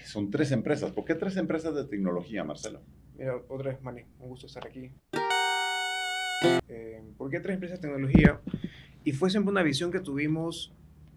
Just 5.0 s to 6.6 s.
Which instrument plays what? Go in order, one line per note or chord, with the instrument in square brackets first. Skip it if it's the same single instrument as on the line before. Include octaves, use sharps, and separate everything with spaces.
[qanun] G4 A#4
[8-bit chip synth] F#5
[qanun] C3 F3 B5